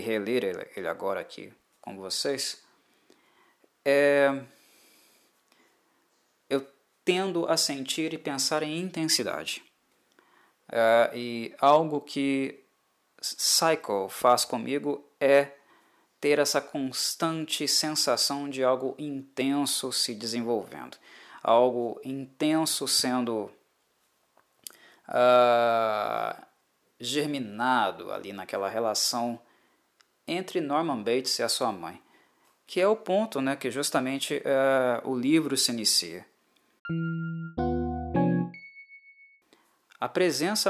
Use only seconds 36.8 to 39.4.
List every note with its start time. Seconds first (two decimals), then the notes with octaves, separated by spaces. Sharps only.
36.85 E3 F6
37.57 D#2 B3 F4 F#5
38.14 C3 F3 B3 D4 C#5 G#5
38.54 C#7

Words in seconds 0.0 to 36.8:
e reler ele agora aqui com vocês, é, eu tendo a sentir e pensar em intensidade. É, e algo que Psycho faz comigo é ter essa constante sensação de algo intenso se desenvolvendo algo intenso sendo uh, germinado ali naquela relação entre Norman Bates e a sua mãe, que é o ponto né, que justamente uh, o livro se inicia.